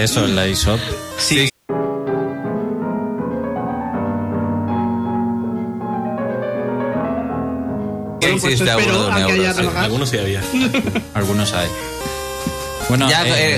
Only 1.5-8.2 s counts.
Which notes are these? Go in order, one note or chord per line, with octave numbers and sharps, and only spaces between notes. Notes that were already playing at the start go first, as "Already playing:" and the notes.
C#3 E3 G3 G#4
C#3 E3 G3 G4
A2 F3 G#3 B3 G#4
A4
A4
A2 F3 G#3 B3 A#4
E2 C#3 F3 A#3 B4
C5
C#5
E2 C#3 F3 A#3 F#5
G5
A5
G2 D#3 G3 A#3
G2 D#3 G3 A#3
A#2 F#3 A#3 G#5
A#2 F#3 A#3 G#5
A#2 F#3 A3
A#2 F#3 A3 G#5
G5
D#5
B2 G#3 B3 C#5
C5
D5
B2 G#3 B3 G#4
A#4
C#5
E2 C3 E3 A3 D#5
E5
F5
E2 C3 E3 A3 F#5
G#2 D#3 G#3 B3
D#3